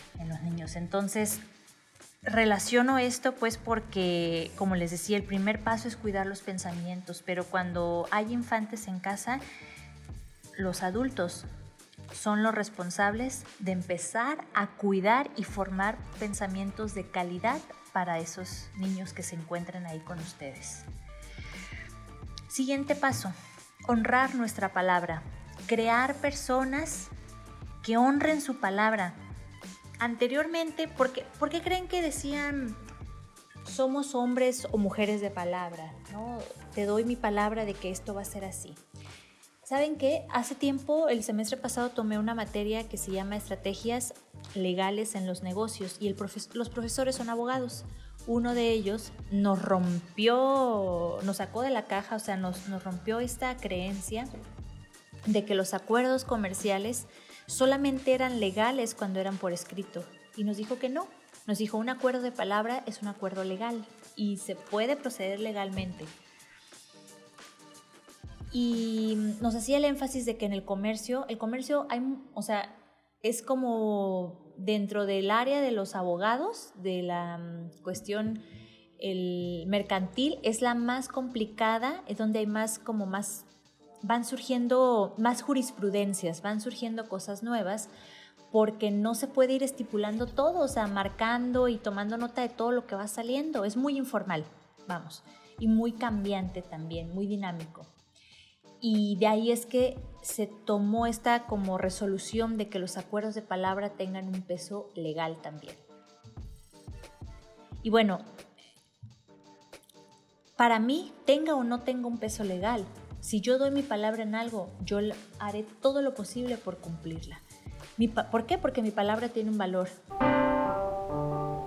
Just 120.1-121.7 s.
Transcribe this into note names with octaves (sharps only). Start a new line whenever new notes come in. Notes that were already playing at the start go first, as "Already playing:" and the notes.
Already playing: G4
C3 C4 D4
G4
G3
G4
D3
G4